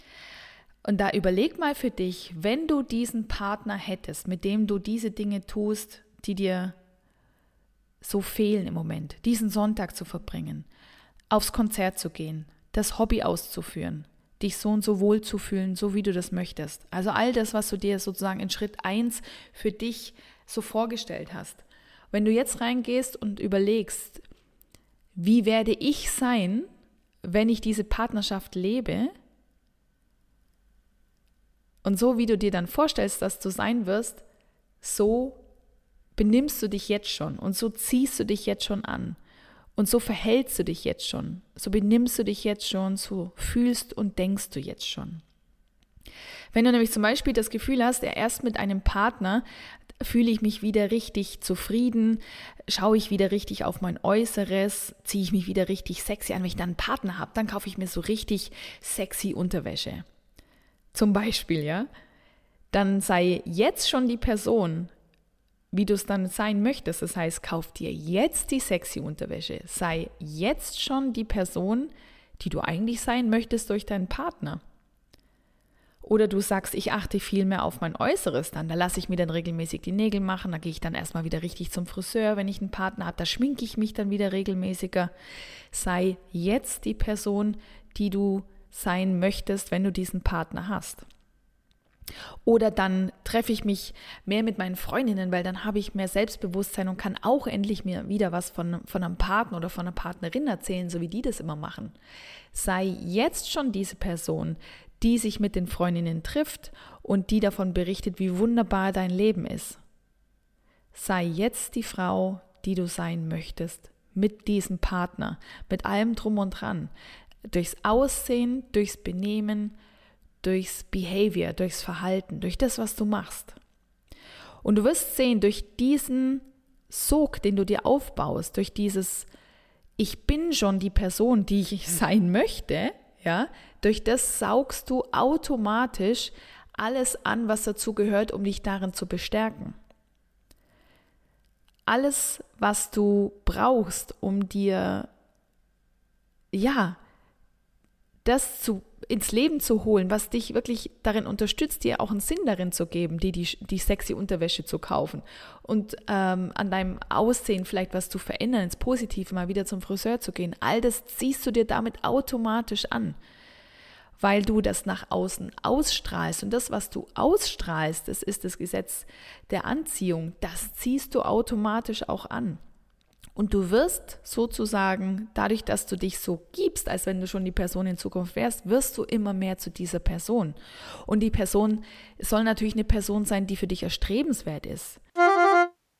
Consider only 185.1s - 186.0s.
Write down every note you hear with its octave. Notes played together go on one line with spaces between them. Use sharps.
F4
G4
F4
G4
F4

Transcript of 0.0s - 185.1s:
Und da überleg mal für dich, wenn du diesen Partner hättest, mit dem du diese Dinge tust, die dir so fehlen im Moment, diesen Sonntag zu verbringen, aufs Konzert zu gehen, das Hobby auszuführen, dich so und so wohl zu fühlen, so wie du das möchtest. Also all das, was du dir sozusagen in Schritt eins für dich so vorgestellt hast. Wenn du jetzt reingehst und überlegst, wie werde ich sein, wenn ich diese Partnerschaft lebe? Und so wie du dir dann vorstellst, dass du sein wirst, so benimmst du dich jetzt schon und so ziehst du dich jetzt schon an und so verhältst du dich jetzt schon, so benimmst du dich jetzt schon, so fühlst und denkst du jetzt schon. Wenn du nämlich zum Beispiel das Gefühl hast, er erst mit einem Partner, fühle ich mich wieder richtig zufrieden, schaue ich wieder richtig auf mein Äußeres, ziehe ich mich wieder richtig sexy an. Wenn ich dann einen Partner habe, dann kaufe ich mir so richtig sexy Unterwäsche. Zum Beispiel, ja. Dann sei jetzt schon die Person, wie du es dann sein möchtest. Das heißt, kauf dir jetzt die sexy Unterwäsche. Sei jetzt schon die Person, die du eigentlich sein möchtest durch deinen Partner. Oder du sagst, ich achte viel mehr auf mein Äußeres dann. Da lasse ich mir dann regelmäßig die Nägel machen. Da gehe ich dann erstmal wieder richtig zum Friseur, wenn ich einen Partner habe. Da schminke ich mich dann wieder regelmäßiger. Sei jetzt die Person, die du sein möchtest, wenn du diesen Partner hast. Oder dann treffe ich mich mehr mit meinen Freundinnen, weil dann habe ich mehr Selbstbewusstsein und kann auch endlich mir wieder was von, von einem Partner oder von einer Partnerin erzählen, so wie die das immer machen. Sei jetzt schon diese Person, die sich mit den Freundinnen trifft und die davon berichtet, wie wunderbar dein Leben ist. Sei jetzt die Frau, die du sein möchtest, mit diesem Partner, mit allem drum und dran. Durchs Aussehen, durchs Benehmen, durchs Behavior, durchs Verhalten, durch das, was du machst. Und du wirst sehen, durch diesen Sog, den du dir aufbaust, durch dieses Ich bin schon die Person, die ich sein möchte, ja, durch das saugst du automatisch alles an, was dazu gehört, um dich darin zu bestärken. Alles, was du brauchst, um dir, ja, das zu, ins Leben zu holen, was dich wirklich darin unterstützt, dir auch einen Sinn darin zu geben, die, die, die sexy Unterwäsche zu kaufen und ähm, an deinem Aussehen vielleicht was zu verändern, ins Positive mal wieder zum Friseur zu gehen. All das ziehst du dir damit automatisch an, weil du das nach außen ausstrahlst. Und das, was du ausstrahlst, das ist das Gesetz der Anziehung, das ziehst du automatisch auch an. Und du wirst sozusagen, dadurch, dass du dich so gibst, als wenn du schon die Person in Zukunft wärst, wirst du immer mehr zu dieser Person. Und die Person soll natürlich eine Person sein, die für dich erstrebenswert ist.